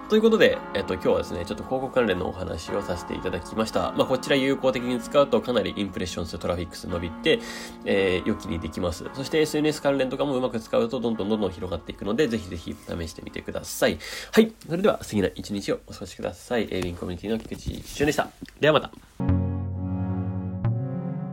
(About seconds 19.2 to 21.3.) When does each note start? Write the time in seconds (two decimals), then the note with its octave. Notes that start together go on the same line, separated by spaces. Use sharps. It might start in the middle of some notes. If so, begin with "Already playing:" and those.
Already playing: C3 F#3 A#3 C#4
19.28 F#2
19.74 G#2 F#3 A#3 C#4
20.64 A#2 C#3 F#3 C4
20.80 C3
20.94 F3
21.10 D#3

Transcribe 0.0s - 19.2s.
ということで、えっと、今日はですね、ちょっと広告関連のお話をさせていただきました。まあ、こちら有効的に使うとかなりインプレッション数、トラフィックス伸びて、えー、良きにできます。そして SNS 関連とかもうまく使うとどんどんどんどん広がっていくので、ぜひぜひ試してみてください。はい。それでは、次の一日をお過ごしください。エイビンコミュニティの菊池俊でした。ではまた。